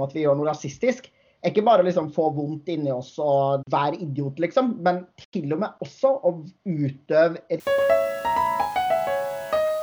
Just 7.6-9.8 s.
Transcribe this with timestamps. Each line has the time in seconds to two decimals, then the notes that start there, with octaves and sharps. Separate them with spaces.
7.67 C#5
7.78 C#5
7.90 E5
8.25 A#5
8.36 B5
8.60 G#5
8.76 F#5
8.90 E5
9.07 C#5
9.53 D#5